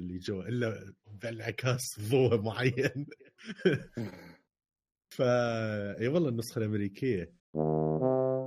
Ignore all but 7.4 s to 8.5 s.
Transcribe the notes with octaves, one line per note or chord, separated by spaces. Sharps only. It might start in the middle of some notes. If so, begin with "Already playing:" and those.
D#2
C3